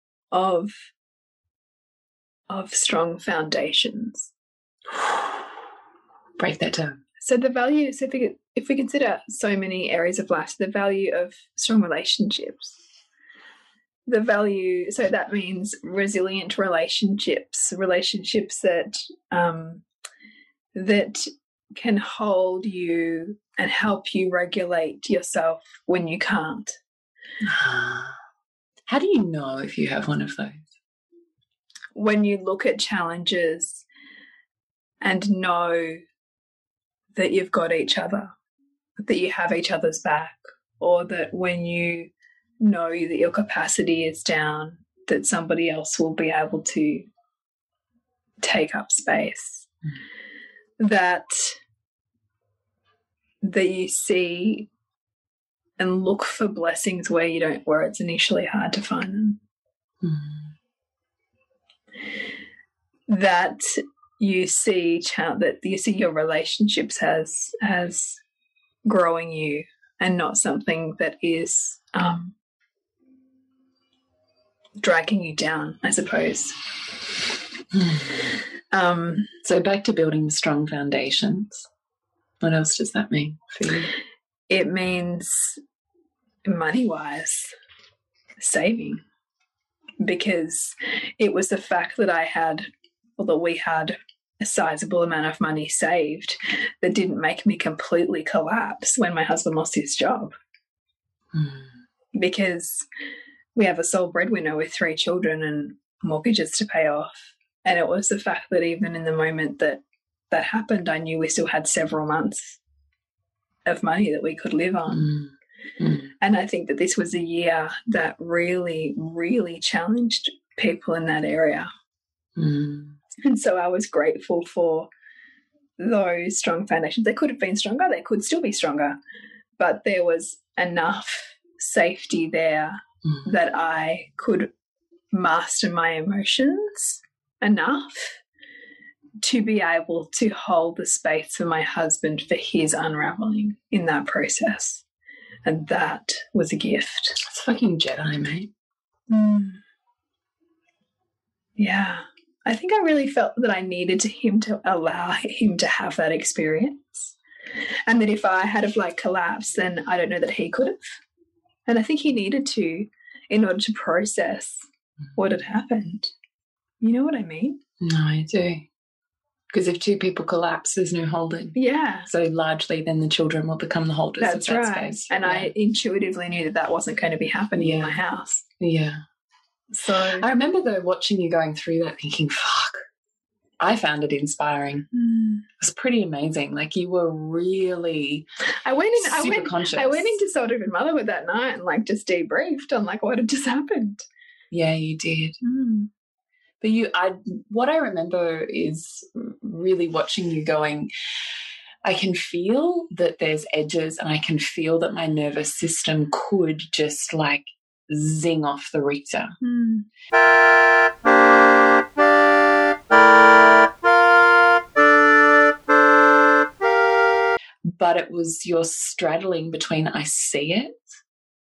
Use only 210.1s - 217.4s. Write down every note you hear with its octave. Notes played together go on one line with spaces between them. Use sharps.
F4 A#4 E5 G5
A#3 D4 G4 C5
D4 G4 D5 F5
A3 E4 A#4 D5 G5
F4 A#4 F5
D4 A4 D5
D4 A4 C5
G4 A#4 F5